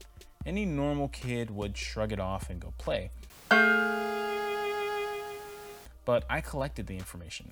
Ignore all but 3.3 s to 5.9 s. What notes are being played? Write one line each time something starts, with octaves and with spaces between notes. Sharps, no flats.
A3 G#4 F5 G6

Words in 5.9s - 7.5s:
but I collected the information.